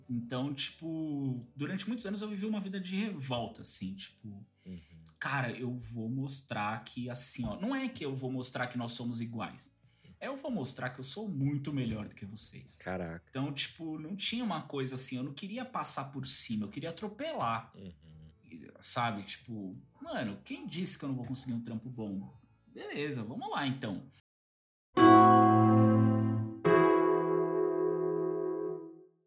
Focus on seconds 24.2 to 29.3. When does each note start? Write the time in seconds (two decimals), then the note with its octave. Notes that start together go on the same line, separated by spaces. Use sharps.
24.97 A2 C4 E4 F#4
26.65 E3 E4 F#4 G#4 C5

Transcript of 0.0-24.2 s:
Então, tipo, durante muitos anos eu vivi uma vida de revolta, assim, tipo... Uhum. Cara, eu vou mostrar que, assim, ó... Não é que eu vou mostrar que nós somos iguais eu vou mostrar que eu sou muito melhor do que vocês. Caraca. Então, tipo, não tinha uma coisa assim, eu não queria passar por cima, eu queria atropelar. Uhum. Sabe? Tipo, mano, quem disse que eu não vou conseguir um trampo bom? Beleza, vamos lá então.